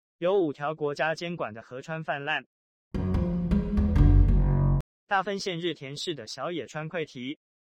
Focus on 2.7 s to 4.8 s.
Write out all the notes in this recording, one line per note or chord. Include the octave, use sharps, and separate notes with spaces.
F#2
F3
G#3
E2
F#1 D3
F#1